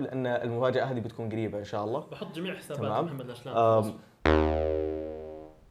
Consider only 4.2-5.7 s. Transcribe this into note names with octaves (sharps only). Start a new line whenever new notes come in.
D#2